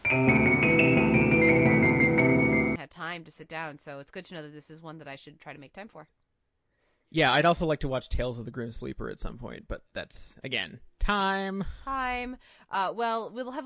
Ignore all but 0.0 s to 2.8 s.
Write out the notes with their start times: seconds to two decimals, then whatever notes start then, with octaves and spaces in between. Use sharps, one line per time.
0.05 D7
0.10 C3 D#7
0.27 D2 C#7
0.46 D2 C#7
0.63 E3 D#7
0.79 C3 E7
0.96 D2 D#7
1.14 D2 D7
1.31 E3 D7
1.41 C7
1.49 C3 C#7
1.65 D2 B6
1.82 D2 C7
2.00 E3 C7
2.18 C3 C#7
2.35 D2
2.53 C7